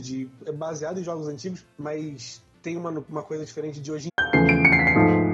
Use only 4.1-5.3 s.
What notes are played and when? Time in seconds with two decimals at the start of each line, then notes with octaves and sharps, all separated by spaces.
4.18 G6
4.33 E2 C#3 F3 A3 C7
4.49 D7
4.65 C#7
4.72 C7
4.79 B6
4.87 C7
4.95 G#2 F3 A3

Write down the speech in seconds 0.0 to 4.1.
de é baseado em jogos antigos, mas tem uma, uma coisa diferente de hoje